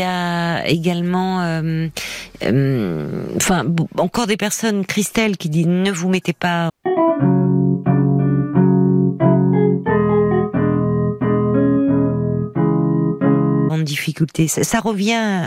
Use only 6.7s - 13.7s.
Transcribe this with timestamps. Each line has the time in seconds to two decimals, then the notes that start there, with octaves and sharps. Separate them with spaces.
6.86 F#4
6.97 E4
7.08 D4
7.19 C#2 C#3 F#3 C#4
7.86 C#2 C#3 F#3 D4
8.19 D4
8.53 C#2 C#3 F#3
9.20 C#2 C#3 F#3 E4
9.53 G#4
9.86 E2 B2 G#3 A4
10.09 G#4
10.31 F#4
10.53 E2 B2 G#3 D4
11.21 E2 B2 G#3 D4
11.54 C#4
11.87 E2 B2 G#3
12.55 C#2 C#3 E3 G#3
13.21 C#2 C#3 E3 G#3 C#4